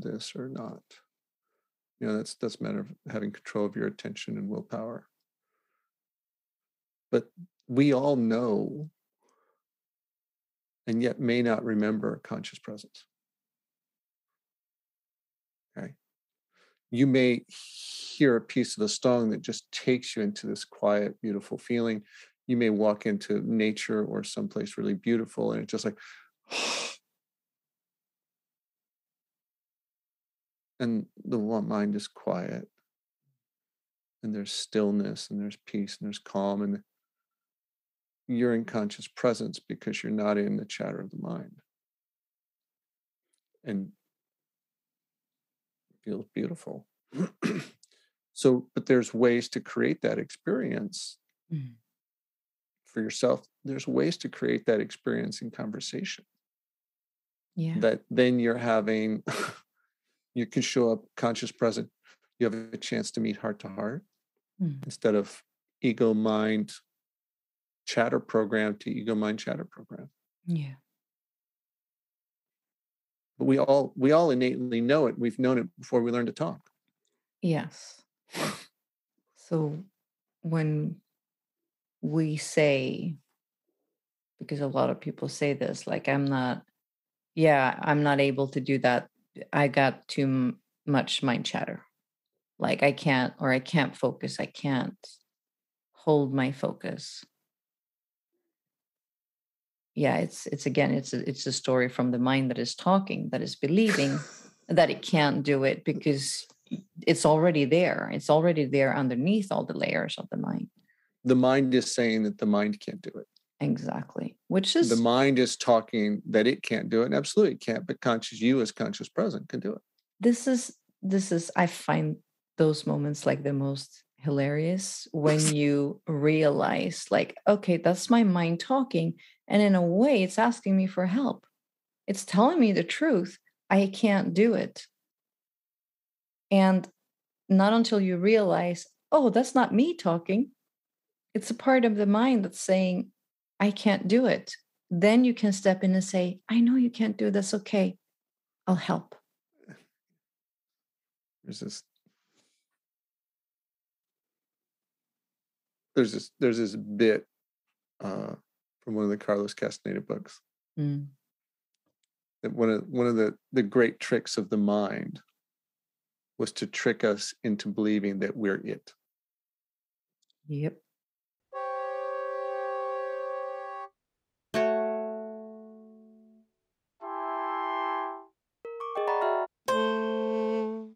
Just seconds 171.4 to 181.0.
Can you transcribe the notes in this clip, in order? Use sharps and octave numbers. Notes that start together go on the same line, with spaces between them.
G4 C5 C#5
A3 F#4 C#5
E4 G4 E5 G#5 A5 C6
A#4
C#6 D6
G#4 D#5 G5
D5 F#5 A#5 B5 C#6 A6
F#4 E5 G5 A#5 F6 A#6
A3 C5